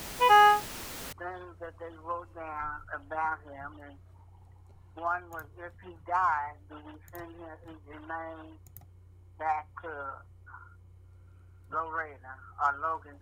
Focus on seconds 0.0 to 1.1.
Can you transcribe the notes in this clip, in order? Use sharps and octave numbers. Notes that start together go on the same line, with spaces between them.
B4
G#4